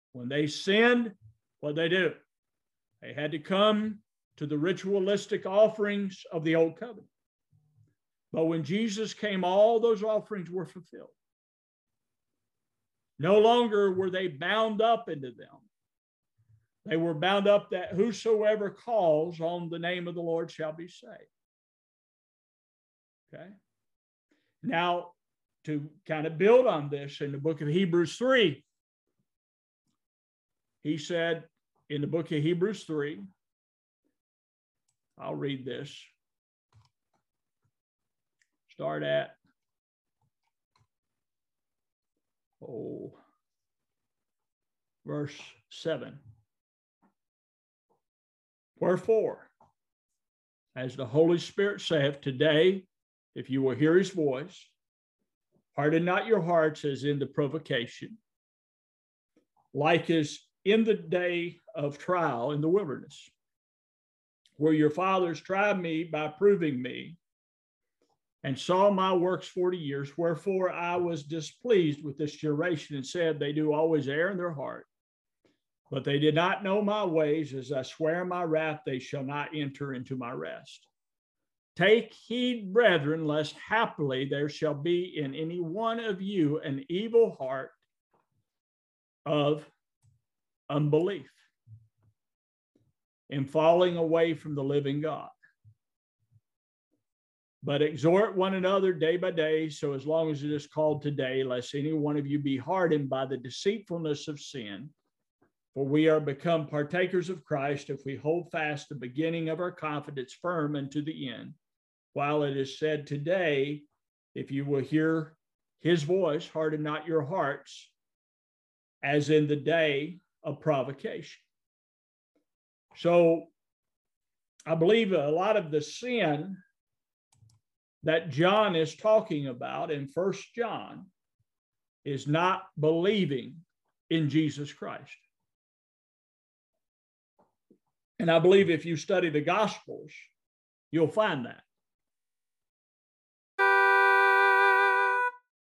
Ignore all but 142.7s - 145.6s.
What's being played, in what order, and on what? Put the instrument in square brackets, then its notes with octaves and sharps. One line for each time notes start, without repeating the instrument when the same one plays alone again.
[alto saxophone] G4 [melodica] B4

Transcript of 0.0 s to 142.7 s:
When they sinned, what they do? They had to come to the ritualistic offerings of the old covenant. But when Jesus came, all those offerings were fulfilled. No longer were they bound up into them. They were bound up that whosoever calls on the name of the Lord shall be saved. Okay. Now, to kind of build on this in the book of Hebrews 3, he said in the book of Hebrews 3, I'll read this. Start at, oh, verse 7. Wherefore, as the Holy Spirit saith, today, if you will hear his voice, harden not your hearts as in the provocation, like as in the day of trial in the wilderness, where your fathers tried me by proving me and saw my works 40 years. Wherefore I was displeased with this generation and said, They do always err in their heart but they did not know my ways, as I swear in my wrath, they shall not enter into my rest. Take heed, brethren, lest haply there shall be in any one of you an evil heart of unbelief in falling away from the living God. But exhort one another day by day, so as long as it is called today, lest any one of you be hardened by the deceitfulness of sin. For we are become partakers of Christ if we hold fast the beginning of our confidence firm unto the end. While it is said today, if you will hear his voice, harden not your hearts, as in the day of provocation. So I believe a lot of the sin that John is talking about in First John is not believing in Jesus Christ. And I believe if you study the Gospels, you'll find that.